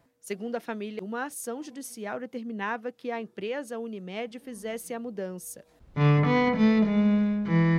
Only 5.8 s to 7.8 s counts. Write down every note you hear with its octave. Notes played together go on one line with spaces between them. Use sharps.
D3
B3
A3
G#3
E3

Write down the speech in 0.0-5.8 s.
Segundo a família, uma ação judicial determinava que a empresa Unimed fizesse a mudança.